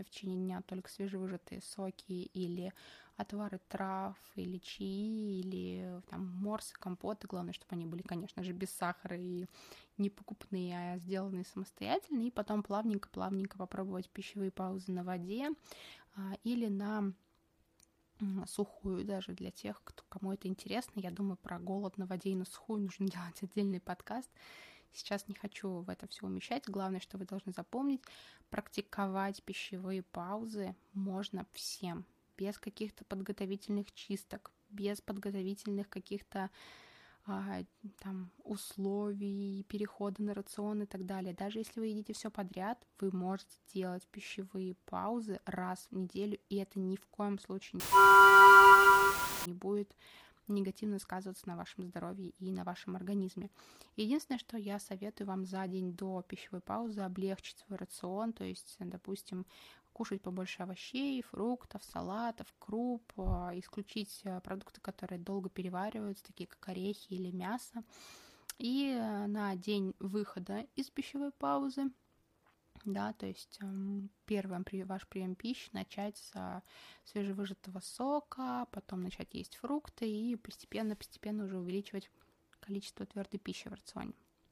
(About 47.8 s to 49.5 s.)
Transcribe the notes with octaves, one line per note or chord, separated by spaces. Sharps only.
G4 B5 F6